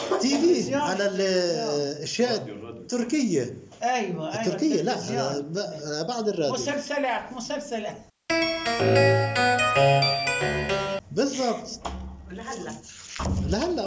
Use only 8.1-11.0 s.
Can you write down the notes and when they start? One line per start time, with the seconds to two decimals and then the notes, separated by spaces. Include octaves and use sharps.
8.30 E4
8.42 C#6
8.66 A#3
8.80 A1
8.96 C#4
9.36 B3
9.59 D#5
9.76 C#3
10.02 D6
10.27 B4
10.41 D2
10.69 G3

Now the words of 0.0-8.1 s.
ال TV على الاشياء التركيه أيوه أيوه التركيه لا بعد الراديو. مسلسلات مسلسلات.